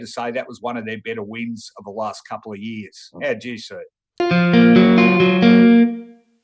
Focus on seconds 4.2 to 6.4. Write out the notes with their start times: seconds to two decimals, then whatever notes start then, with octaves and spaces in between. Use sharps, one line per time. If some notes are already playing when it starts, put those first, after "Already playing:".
Already playing: F4
4.31 F3
4.53 A#3
4.76 F#3
4.98 F4
5.20 F#3
5.42 A#3